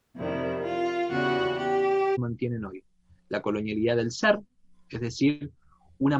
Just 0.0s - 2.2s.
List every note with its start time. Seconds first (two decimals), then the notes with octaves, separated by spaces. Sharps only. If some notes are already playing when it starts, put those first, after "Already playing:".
0.16 F2 C3 D#3 G3 E4
0.63 F4
1.11 E2 C#3 E3 G3 F#4
1.57 G4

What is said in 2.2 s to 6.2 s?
mantienen hoy. La colonialidad del ser, es decir, una